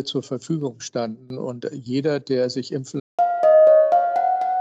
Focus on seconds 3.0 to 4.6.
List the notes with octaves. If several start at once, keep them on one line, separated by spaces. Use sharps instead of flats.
F5
D#5
C#5
F5
F#5
F#5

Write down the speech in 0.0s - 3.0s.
zur Verfügung standen. Und jeder, der sich impfen